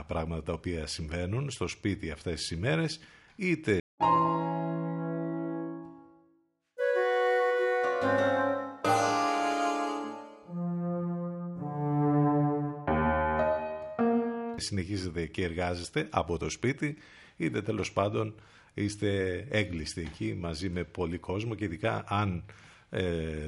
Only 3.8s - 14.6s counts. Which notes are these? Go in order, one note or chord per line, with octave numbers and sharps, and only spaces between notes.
E3 C#4 G#5 A#5 C6
B4 C#5
F#4
F#4
F4 C#5 D5
G#2 C4 C#4 F4
C#4 A4 F#5
A2 G#3 D4 F4 A#4 G5
F3
D3
D#2
D#5
A#3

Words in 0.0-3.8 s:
πράγματα τα οποία συμβαίνουν στο σπίτι αυτές τις ημέρες είτε